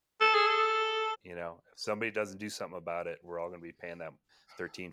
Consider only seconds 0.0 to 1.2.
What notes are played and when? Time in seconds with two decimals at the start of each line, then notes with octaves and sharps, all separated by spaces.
0.21 A4
0.35 G#4
0.47 A4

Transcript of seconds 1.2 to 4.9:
you know, if somebody doesn't do something about it, we're all going to be paying that thirteen